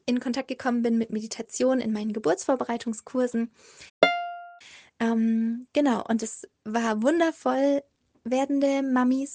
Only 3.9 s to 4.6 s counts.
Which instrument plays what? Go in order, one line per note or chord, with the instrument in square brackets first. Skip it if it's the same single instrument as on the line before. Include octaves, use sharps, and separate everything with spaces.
[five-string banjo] F5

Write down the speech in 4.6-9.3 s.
Ähm, genau, und es war wundervoll, werdende Mamis